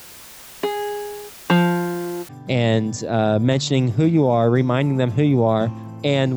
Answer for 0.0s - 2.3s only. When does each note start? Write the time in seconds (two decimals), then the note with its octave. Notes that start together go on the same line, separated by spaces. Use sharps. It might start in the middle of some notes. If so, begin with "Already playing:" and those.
0.63 G#4
1.50 F3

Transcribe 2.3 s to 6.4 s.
and uh, mentioning who you are reminding them who you are and